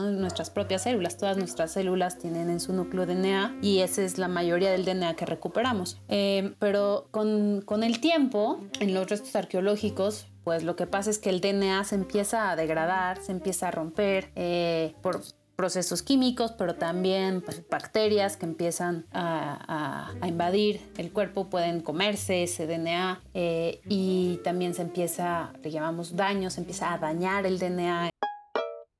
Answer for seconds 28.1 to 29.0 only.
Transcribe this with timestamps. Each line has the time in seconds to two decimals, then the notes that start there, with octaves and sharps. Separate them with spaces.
28.23 G#5
28.55 A#4 D5 E5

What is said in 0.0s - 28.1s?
nuestras propias células. Todas nuestras células tienen en su núcleo DNA y esa es la mayoría del DNA que recuperamos. Eh, pero con, con el tiempo, en los restos arqueológicos, pues lo que pasa es que el DNA se empieza a degradar, se empieza a romper eh, por procesos químicos, pero también pues, bacterias que empiezan a, invadir el cuerpo, pueden comerse ese DNA eh, y también se empieza, le llamamos daño, se empieza a dañar el DNA,